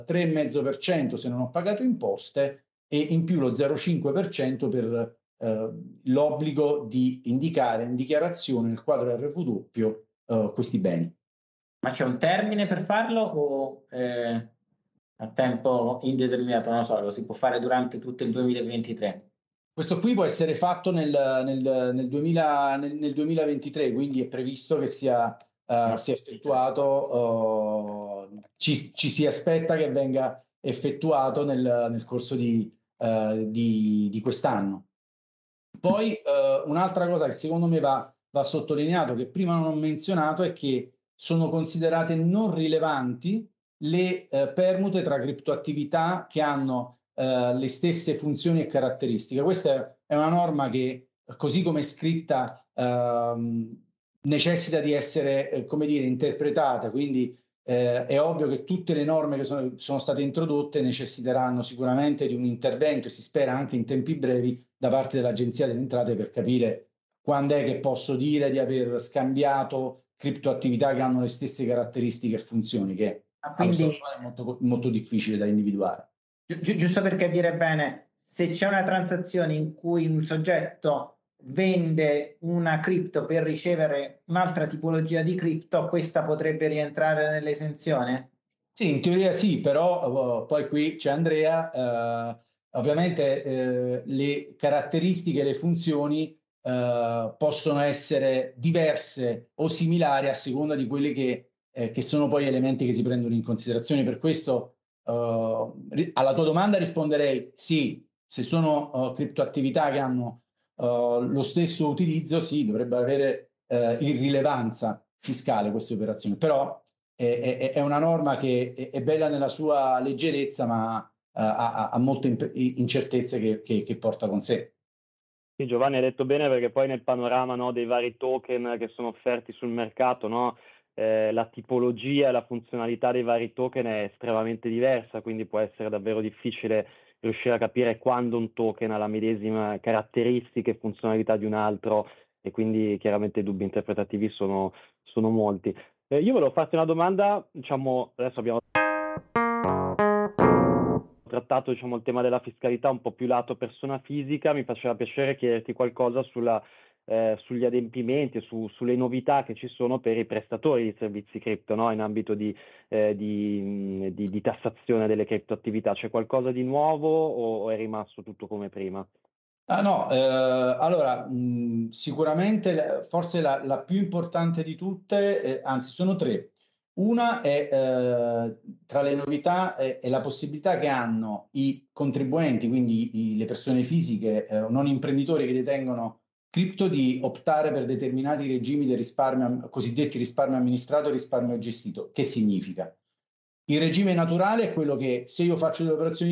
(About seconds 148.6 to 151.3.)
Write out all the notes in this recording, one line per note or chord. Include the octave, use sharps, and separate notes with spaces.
D#4 C5 G#5
A#3
F#2 C#3
G#3
B1 F2 C#3 A#3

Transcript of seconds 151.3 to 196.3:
trattato diciamo, il tema della fiscalità un po' più lato persona fisica, mi faceva piacere chiederti qualcosa sulla eh, sugli adempimenti, su, sulle novità che ci sono per i prestatori di servizi cripto no? in ambito di, eh, di, di, di, tassazione delle criptoattività. C'è qualcosa di nuovo o è rimasto tutto come prima? Ah, no, eh, allora mh, sicuramente forse la, la, più importante di tutte, eh, anzi sono tre. Una è eh, tra le novità è, è, la possibilità che hanno i contribuenti, quindi i, le persone fisiche eh, non imprenditori che detengono cripto di optare per determinati regimi di risparmio, cosiddetti risparmio amministrato e risparmio gestito. Che significa? Il regime naturale è quello che se io faccio delle operazioni